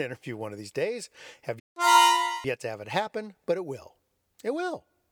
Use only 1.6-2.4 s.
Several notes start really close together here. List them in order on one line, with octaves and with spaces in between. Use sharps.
F4 A#5 B5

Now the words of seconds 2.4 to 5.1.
yet to have it happen, but it will. It will.